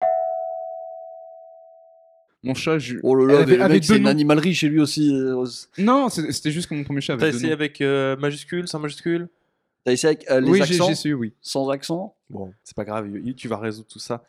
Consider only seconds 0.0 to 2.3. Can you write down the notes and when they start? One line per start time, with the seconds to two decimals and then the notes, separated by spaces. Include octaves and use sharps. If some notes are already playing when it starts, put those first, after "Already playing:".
0.02 E5 F#5